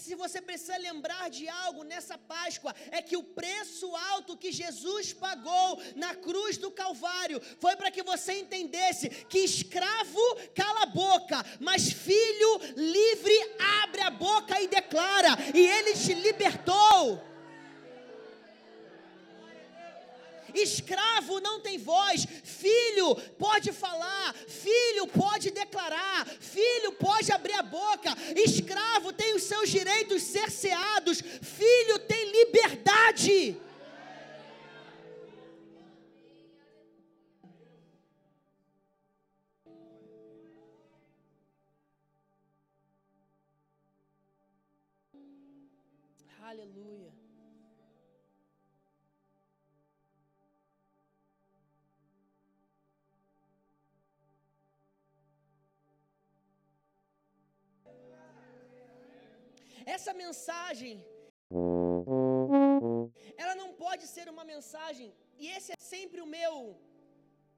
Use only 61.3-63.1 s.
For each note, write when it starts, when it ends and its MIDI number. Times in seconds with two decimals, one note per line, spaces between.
61.52 61.98 41
62.08 62.43 48
62.49 62.78 61
62.81 63.01 46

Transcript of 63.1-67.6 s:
ela não pode ser uma mensagem, e esse é sempre o meu,